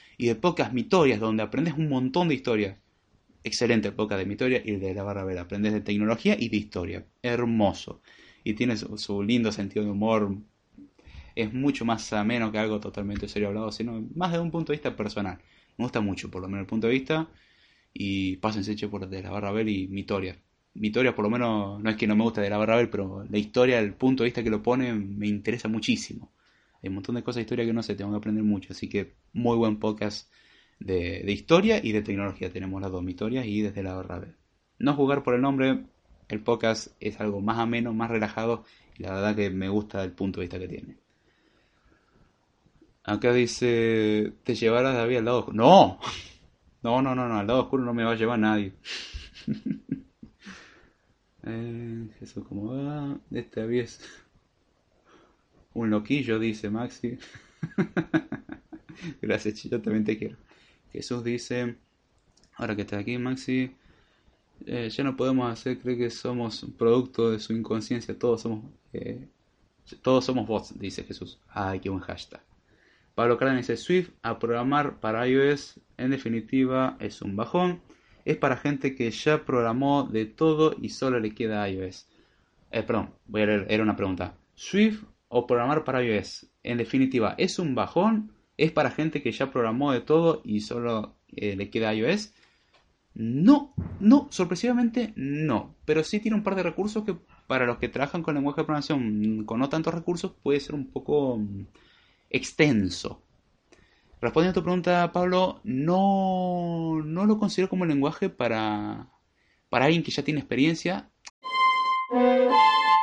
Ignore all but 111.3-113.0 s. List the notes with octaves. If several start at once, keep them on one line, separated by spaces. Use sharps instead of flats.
C6
B3 C5
A5 C6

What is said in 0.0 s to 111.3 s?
Y de podcast Mitorias, donde aprendes un montón de historias. Excelente el podcast de Mitoria y el de la barra Bell. Aprendes de tecnología y de historia. Hermoso. Y tiene su, lindo sentido de humor. Es mucho más ameno que algo totalmente serio hablado, sino más de un punto de vista personal. Me gusta mucho, por lo menos el punto de vista. Y pásense che por de la barra Bell y Mitoria. Mitoria por lo menos no es que no me gusta de la barra Bell, pero la historia, el punto de vista que lo pone me interesa muchísimo. Hay un montón de cosas de historia que no sé, tengo que aprender mucho. Así que muy buen podcast de, historia y de tecnología. Tenemos las dos Mitorias y desde la barra Bell. No jugar por el nombre, el podcast es algo más ameno, más relajado. Y la verdad que me gusta el punto de vista que tiene. Acá dice, ¿te llevarás David al lado oscuro? No, no, no, no, no, al lado oscuro no me va a llevar nadie. eh, Jesús, ¿cómo va? Este David es un loquillo, dice Maxi. Gracias, yo también te quiero. Jesús dice, ahora que está aquí Maxi, eh, ya no podemos hacer, cree que somos producto de su inconsciencia, todos somos, eh, todos somos bots, dice Jesús. Ay, qué buen hashtag. Pablo Cárdenas dice Swift a programar para iOS en definitiva es un bajón. Es para gente que ya programó de todo y solo le queda iOS. Eh, perdón, voy a leer, era una pregunta. Swift o programar para iOS en definitiva es un bajón. Es para gente que ya programó de todo y solo eh, le queda iOS. No, no, sorpresivamente no. Pero sí tiene un par de recursos que para los que trabajan con lenguaje de programación con no tantos recursos puede ser un poco mm, extenso. Respondiendo a tu pregunta, Pablo, no, no lo considero como lenguaje para, para alguien que ya tiene experiencia.